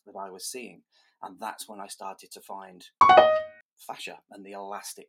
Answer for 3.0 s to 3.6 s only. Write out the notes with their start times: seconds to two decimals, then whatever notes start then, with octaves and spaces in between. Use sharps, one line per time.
3.01 C#6
3.09 F#5
3.17 D#5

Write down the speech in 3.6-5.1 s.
fascia and the elastic